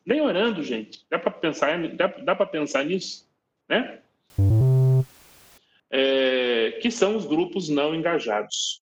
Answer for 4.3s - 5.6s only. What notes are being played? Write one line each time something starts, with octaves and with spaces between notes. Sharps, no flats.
G2
A2
C3